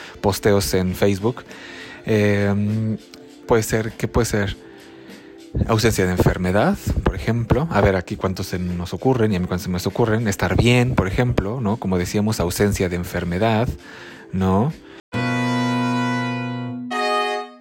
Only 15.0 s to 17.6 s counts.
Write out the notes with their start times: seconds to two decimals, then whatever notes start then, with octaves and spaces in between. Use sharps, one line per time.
15.14 B2 F3 A#4 B4
16.91 F#4 G#4 D#5